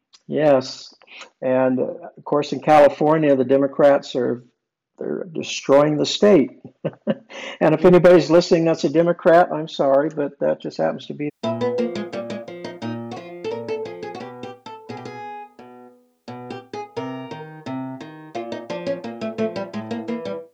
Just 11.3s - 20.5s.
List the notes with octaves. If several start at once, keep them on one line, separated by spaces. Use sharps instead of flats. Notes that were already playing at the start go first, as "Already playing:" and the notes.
A#2 E4
B3
F3 A#3
G#3
A#2 G3
G#3
F3
D#4
A#2 D#4
F#4
F3 F4
A4
A#2 A#4
A4
F3 G#4
G#4
F#4
B2 G4
G4
A4
B2 G#4
G4
G#4
B2
B2
G4
G#4
C3 A#4
D#3
C3
D#3
A#2 F4
D#4
F3 D4
C#4
A#2 A#3
A3
F3 A3
G3
A2 G#3
A#3
E3 A#3
G3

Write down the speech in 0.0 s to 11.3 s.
Yes, and uh, of course in California, the Democrats are they're destroying the state. and if anybody's listening that's a Democrat, I'm sorry, but that just happens to be